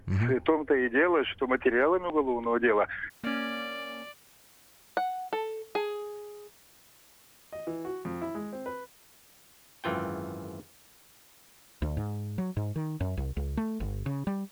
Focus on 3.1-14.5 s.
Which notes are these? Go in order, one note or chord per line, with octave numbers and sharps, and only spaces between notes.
A#3 C#4 D5
F#5
A4
G#4
D#5
E3
F#4
F2
E4
G#3
C4
B4
G#1 F#2 E3 F4 G5
D2
G#2
F#3
G#2
D#3
F#2
C2
C#2
A3
G1
C#3
G3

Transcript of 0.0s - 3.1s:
В том-то и дело, что материалами уголовного дела